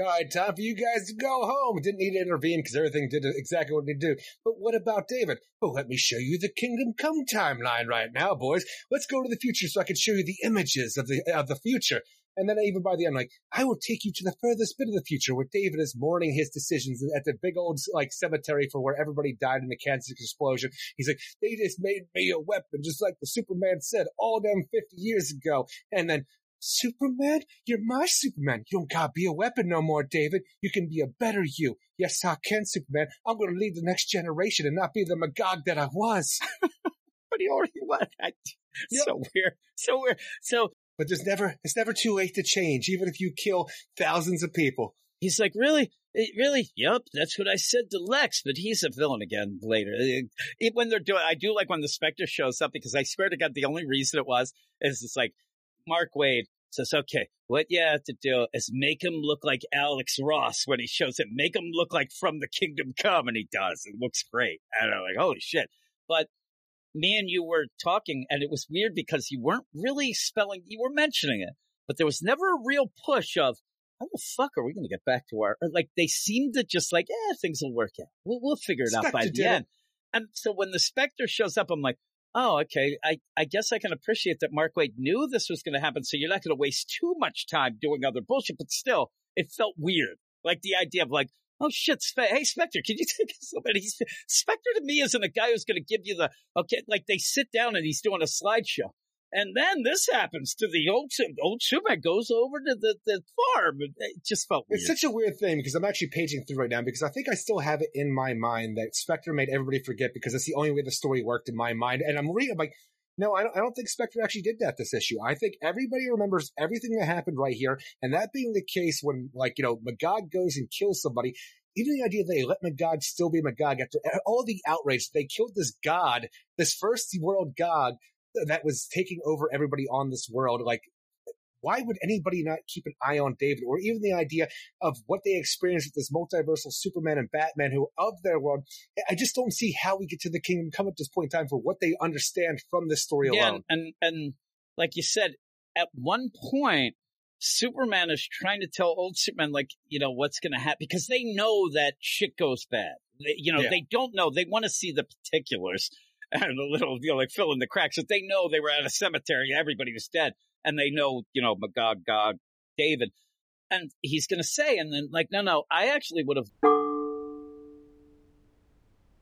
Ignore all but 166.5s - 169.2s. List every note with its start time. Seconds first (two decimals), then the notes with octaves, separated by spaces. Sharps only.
166.63 D4 A4 F#5 C6 D6